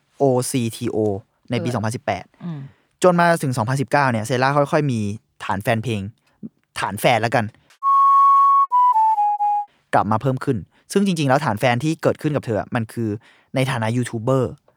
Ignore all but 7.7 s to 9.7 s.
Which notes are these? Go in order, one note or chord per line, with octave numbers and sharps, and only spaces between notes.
C#6
B5
A5
G#5
G#5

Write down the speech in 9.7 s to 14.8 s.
กลับมาเพิ่มขึ้นซึ่งจริง ๆ แล้วฐานแฟนที่เกิดขึ้นกับเธออะมันคือในฐานะยูทูบเบอร์